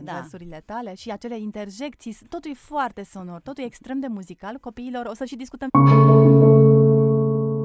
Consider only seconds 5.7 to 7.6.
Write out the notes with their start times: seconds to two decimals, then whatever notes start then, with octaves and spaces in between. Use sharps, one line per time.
5.75 C#3 C#6
5.91 A3
6.08 A3
6.25 C#3
6.42 A3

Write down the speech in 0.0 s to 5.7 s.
Da. versurile tale și acele interjecții, totul e foarte sonor, totul e extrem de muzical. Copiilor, o să și discutăm